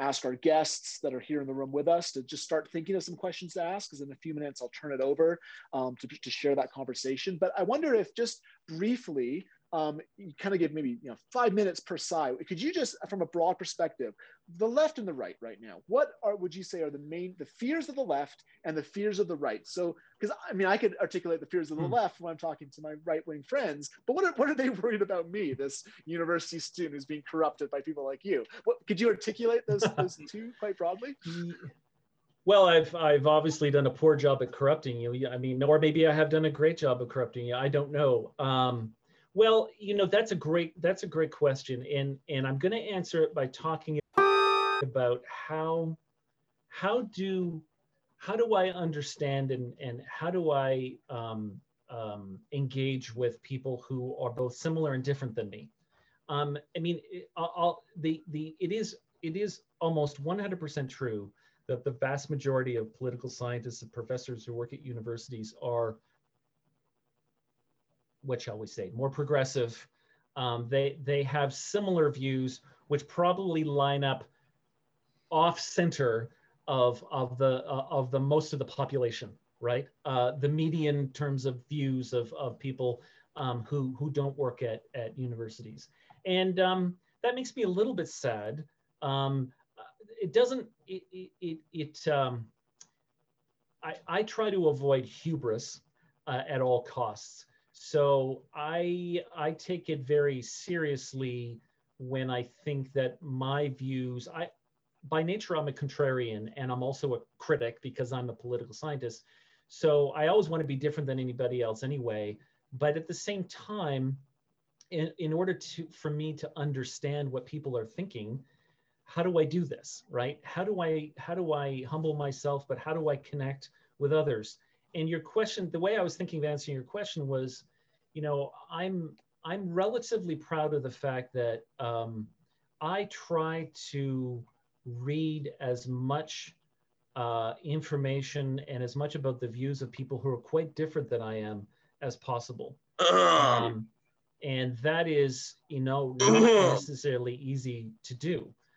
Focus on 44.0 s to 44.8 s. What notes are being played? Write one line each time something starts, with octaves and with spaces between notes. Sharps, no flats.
G4 A4 D#6